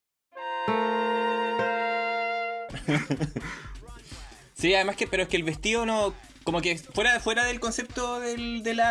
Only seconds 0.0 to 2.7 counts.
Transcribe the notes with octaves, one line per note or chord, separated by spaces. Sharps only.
F4 C5 A#5
A3 A#4
C5 F5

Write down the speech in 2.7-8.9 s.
claro. sí, además que, pero es que el vestido no. Como que fuera, fuera del concepto del, del,